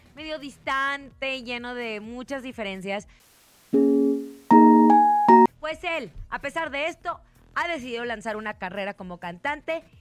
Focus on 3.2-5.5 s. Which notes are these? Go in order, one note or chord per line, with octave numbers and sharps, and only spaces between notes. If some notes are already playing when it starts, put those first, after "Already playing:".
A#3 C#4 G#4
A#3 D#4 G#4 A#5
G#5
A#3 F#4 A#5